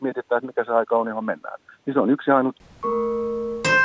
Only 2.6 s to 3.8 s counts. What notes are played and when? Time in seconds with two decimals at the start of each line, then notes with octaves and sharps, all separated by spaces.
2.83 A3 A#4 C#6
3.64 C5